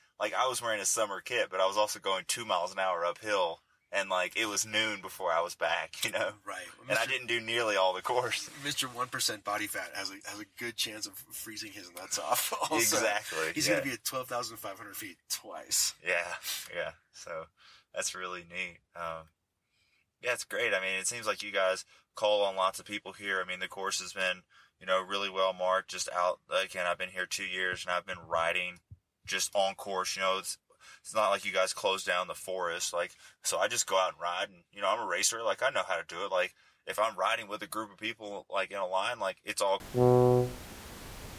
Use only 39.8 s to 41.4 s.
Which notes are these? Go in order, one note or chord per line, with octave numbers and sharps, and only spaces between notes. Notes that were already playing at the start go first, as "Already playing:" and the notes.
B2